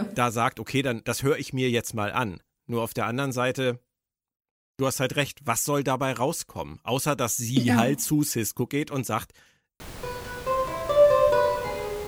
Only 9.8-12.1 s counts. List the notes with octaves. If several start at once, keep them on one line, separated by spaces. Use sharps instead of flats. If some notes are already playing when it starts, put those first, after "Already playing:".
B4
B4
C5
E4
D5
C5
B4
G#4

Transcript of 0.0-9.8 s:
da sagt, okay, dann das höre ich mir jetzt mal an. Nur auf der anderen Seite, du hast halt recht, was soll dabei rauskommen? Außer dass sie ja. halt zu Cisco geht und sagt,